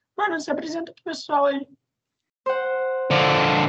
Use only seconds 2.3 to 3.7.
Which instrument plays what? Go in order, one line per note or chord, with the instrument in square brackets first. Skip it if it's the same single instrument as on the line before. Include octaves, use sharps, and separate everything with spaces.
[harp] C5 F#5
[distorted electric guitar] D3 F3 [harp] D5